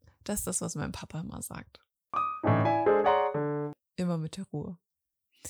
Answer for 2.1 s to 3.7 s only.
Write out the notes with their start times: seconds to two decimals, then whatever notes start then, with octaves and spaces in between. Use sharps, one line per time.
2.14 D6 D#6
2.43 A2 D3 E3 C#4 D#4
2.65 E4 D5 E5 G#5
2.86 G#3 D4 G#4 A4 C5
3.04 G#4 C#5 D5 F#5 A#5 C6
3.34 D3